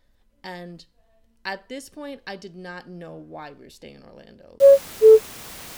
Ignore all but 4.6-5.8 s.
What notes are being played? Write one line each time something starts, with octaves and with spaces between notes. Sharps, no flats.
C#5
A4